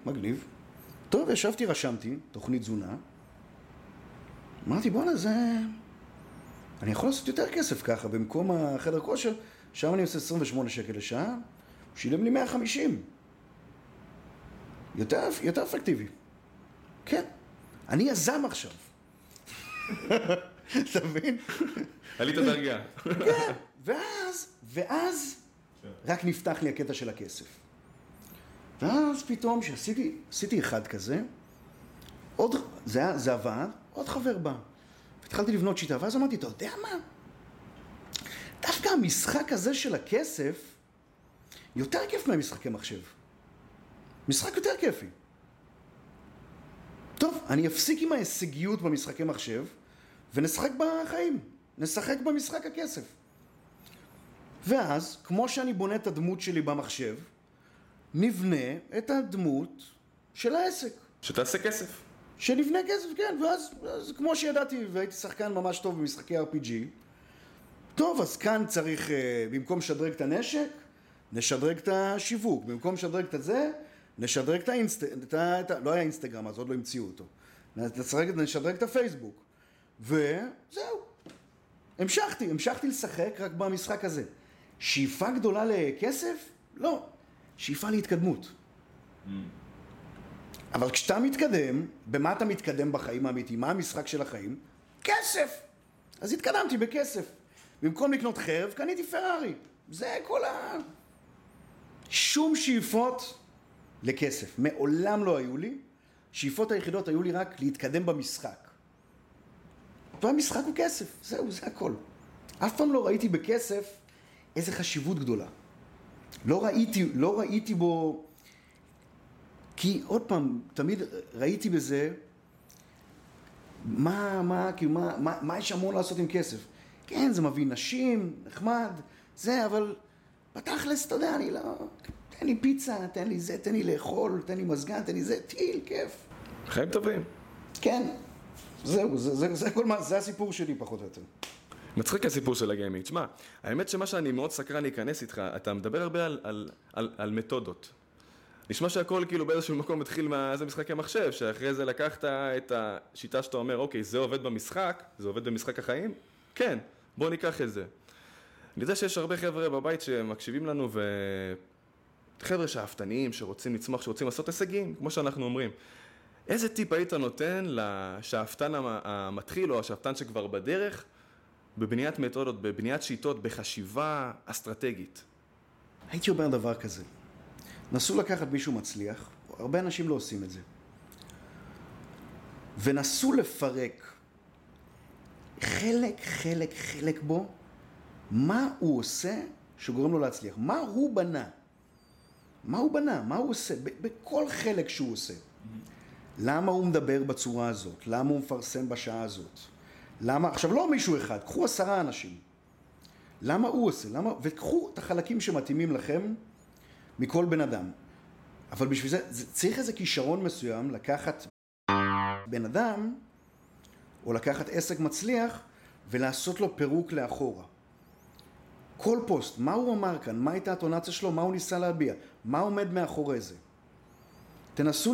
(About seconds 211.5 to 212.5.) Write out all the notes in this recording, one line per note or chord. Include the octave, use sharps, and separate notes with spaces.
G2 D6 D#6 G6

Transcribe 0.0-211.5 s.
מגניב. טוב, ישבתי, רשמתי, תוכנית תזונה. אמרתי, בואנה, זה... אני יכול לעשות יותר כסף ככה, במקום החדר כושר, שם אני עושה 28 שקל לשעה, הוא שילם לי 150. יותר, יותר אפקטיבי. כן. אני יזם עכשיו. אתה מבין? עלית דרגה. כן, ואז, ואז, רק נפתח לי הקטע של הכסף. ואז פתאום שעשיתי עשיתי אחד כזה, עוד, זה, היה- זה עבד, עוד חבר בא. והתחלתי לבנות שיטה, ואז אמרתי, אתה יודע מה? דווקא המשחק הזה של הכסף יותר כיף מהמשחקי מחשב. משחק יותר כיפי. טוב, אני אפסיק עם ההישגיות במשחקי מחשב, ונשחק בחיים. נשחק במשחק הכסף. ואז, כמו שאני בונה את הדמות שלי במחשב, נבנה את הדמות של העסק. שתעשה כסף. שנבנה כסף, כן, ואז, אז כמו שידעתי, והייתי שחקן ממש טוב במשחקי RPG, טוב, אז כאן צריך, אה, במקום לשדרג את הנשק, נשדרג את השיווק, במקום לשדרג את זה, נשדרג את האינסט... את ה... את ה... לא היה אינסטגרם, אז עוד לא המציאו אותו. נשדרג, נשדרג את הפייסבוק. וזהו. המשכתי, המשכתי לשחק רק במשחק הזה. שאיפה גדולה לכסף? לא. שאיפה להתקדמות. אבל כשאתה מתקדם, במה אתה מתקדם בחיים האמיתיים? מה המשחק של החיים? כסף! אז התקדמתי בכסף. במקום לקנות חרב, קניתי פרארי. זה כל ה... שום שאיפות לכסף. מעולם לא היו לי. שאיפות היחידות היו לי רק להתקדם במשחק. והמשחק הוא כסף, זהו, זה הכל. אף פעם לא ראיתי בכסף איזה חשיבות גדולה. לא ראיתי, לא ראיתי בו... כי עוד פעם, תמיד ראיתי בזה, מה, מה, כאילו, מה, מה, מה יש המון לעשות עם כסף? כן, זה מביא נשים, נחמד, זה, אבל בתכלס, אתה יודע, אני לא... תן לי פיצה, תן לי זה, תן לי לאכול, תן לי מזגן, תן לי זה, טיל, כיף. חיים טובים. כן, זהו, זה, זה, זה, כל מה, זה הסיפור שלי פחות או יותר. מצחיק הסיפור של הגיימינג. תשמע, האמת שמה שאני מאוד סקרן להיכנס איתך, אתה מדבר הרבה על, על, על, על מתודות. נשמע שהכל כאילו באיזשהו מקום התחיל מאיזה משחקי מחשב, שאחרי זה לקחת את השיטה שאתה אומר, אוקיי, זה עובד במשחק, זה עובד במשחק החיים? כן, בוא ניקח את זה. אני יודע שיש הרבה חבר'ה בבית שמקשיבים לנו ו... חבר'ה שאפתניים, שרוצים לצמוח, שרוצים לעשות הישגים, כמו שאנחנו אומרים. איזה טיפ היית נותן לשאפתן המ- המתחיל או השאפתן שכבר בדרך, בבניית מתודות, בבניית שיטות, בחשיבה אסטרטגית? הייתי אומר דבר כזה, נסו לקחת מישהו מצליח, הרבה אנשים לא עושים את זה, ונסו לפרק חלק, חלק, חלק בו, מה הוא עושה שגורם לו להצליח, מה הוא בנה, מה הוא בנה, מה הוא עושה, בכל חלק שהוא עושה. למה הוא מדבר בצורה הזאת? למה הוא מפרסם בשעה הזאת? למה, עכשיו לא מישהו אחד, קחו עשרה אנשים. למה הוא עושה? למה? וקחו את החלקים שמתאימים לכם מכל בן אדם. אבל בשביל זה, זה צריך איזה כישרון מסוים לקחת